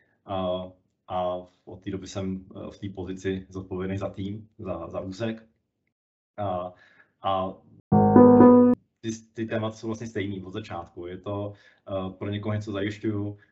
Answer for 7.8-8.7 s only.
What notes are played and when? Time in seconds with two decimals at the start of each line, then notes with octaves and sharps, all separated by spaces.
7.92 G#1
8.16 B3
8.40 B3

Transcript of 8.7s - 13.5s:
ty, ty témata jsou vlastně stejný od začátku. Je to pro někoho něco zajišťuju